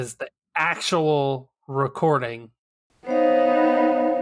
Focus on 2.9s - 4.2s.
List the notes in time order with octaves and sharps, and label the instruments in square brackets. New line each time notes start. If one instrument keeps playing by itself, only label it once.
[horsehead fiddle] B3 D#4 [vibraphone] C5 C#5 F5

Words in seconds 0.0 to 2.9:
is the actual recording